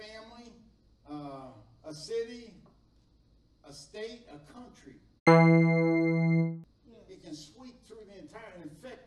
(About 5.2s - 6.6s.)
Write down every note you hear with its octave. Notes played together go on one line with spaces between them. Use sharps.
E3 C7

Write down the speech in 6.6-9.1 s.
Yes. It can sweep through the entire and affect